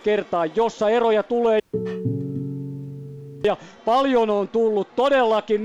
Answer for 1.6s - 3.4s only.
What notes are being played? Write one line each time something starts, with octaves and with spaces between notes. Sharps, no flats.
F#3 A4
C#3
C#3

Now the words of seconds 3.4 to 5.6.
ja paljon on tullut. Todellakin